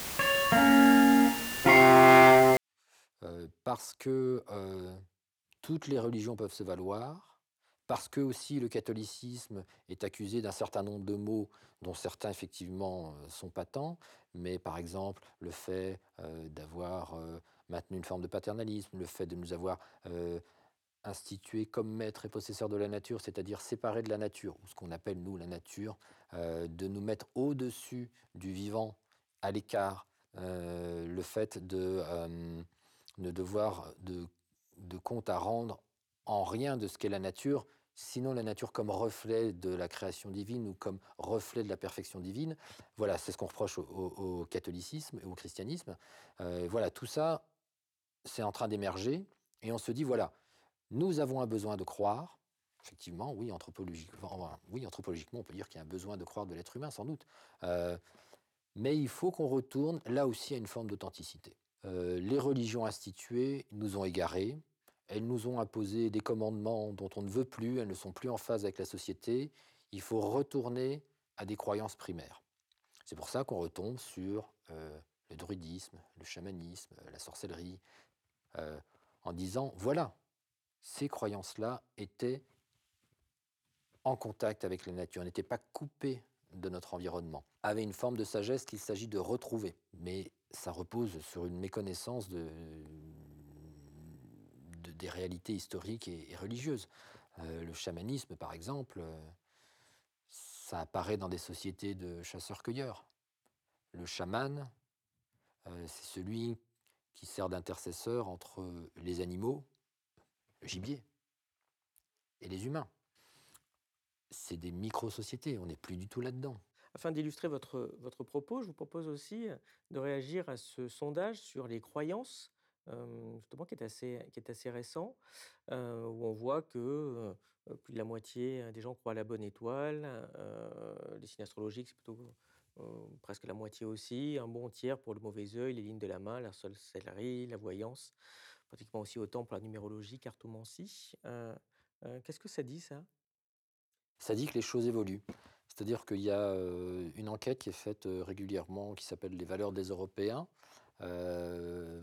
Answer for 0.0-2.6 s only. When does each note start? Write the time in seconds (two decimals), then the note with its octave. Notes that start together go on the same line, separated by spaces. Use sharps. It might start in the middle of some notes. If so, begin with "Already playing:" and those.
0.19 C#5 A6 F7
0.52 A#3 C#4
1.66 C3 F4 A#5 C#6 B6 C7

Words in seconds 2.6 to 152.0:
euh, parce que euh, toutes les religions peuvent se valoir, parce que aussi le catholicisme est accusé d'un certain nombre de mots dont certains effectivement euh, sont patents, mais par exemple le fait d'avoir maintenu une forme de paternalisme, le fait de nous avoir institué comme maître et possesseur de la nature, c'est-à-dire séparé de la nature, ou ce qu'on appelle nous la nature, de nous mettre au-dessus du vivant, à l'écart, euh, le fait de euh, ne devoir de, compte à rendre en rien de ce qu'est la nature, sinon la nature comme reflet de la création divine ou comme reflet de la perfection divine. Voilà, c'est ce qu'on reproche au, catholicisme et au christianisme. Euh, voilà, tout ça, c'est en train d'émerger et on se dit, voilà, nous avons un besoin de croire. Effectivement, oui, anthropologiquement, oui, anthropologiquement on peut dire qu'il y a un besoin de croire de l'être humain, sans doute. Mais il faut qu'on retourne là aussi à une forme d'authenticité. Euh, les religions instituées nous ont égarés, elles nous ont imposé des commandements dont on ne veut plus, elles ne sont plus en phase avec la société. Il faut retourner à des croyances primaires. C'est pour ça qu'on retombe sur euh, le druidisme, le chamanisme, la sorcellerie, euh, en disant, voilà, ces croyances-là étaient en contact avec la nature, n'étaient pas coupées de notre environnement, avec une forme de sagesse qu'il s'agit de retrouver. Mais ça repose sur une méconnaissance de, des réalités historiques et, religieuses. Euh, le chamanisme, par exemple, euh, ça apparaît dans des sociétés de chasseurs-cueilleurs. Le chaman, euh, c'est celui qui sert d'intercesseur entre les animaux, le gibier, et les humains. C'est des micro-sociétés, on n'est plus du tout là-dedans. Afin d'illustrer votre, votre propos, je vous propose aussi de réagir à ce sondage sur les croyances, justement, qui est assez, qui est assez récent, où on voit que plus de la moitié des gens croient à la bonne étoile. les signes astrologiques, c'est plutôt presque la moitié aussi. Un bon tiers pour le mauvais œil, les lignes de la main, la sorcellerie, la voyance. Pratiquement aussi autant pour la numérologie, cartomancie. Qu'est-ce que ça dit, ça? Ça dit que les choses évoluent. C'est-à-dire qu'il y a une enquête qui est faite régulièrement qui s'appelle Les valeurs des Européens.